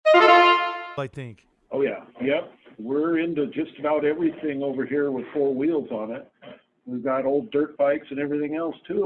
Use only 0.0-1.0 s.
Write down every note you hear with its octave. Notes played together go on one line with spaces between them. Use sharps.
D#5
F4
A4
F4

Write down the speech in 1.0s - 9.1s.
I think. Oh yeah, yep. We're into just about everything over here with four wheels on it. We've got old dirt bikes and everything else too.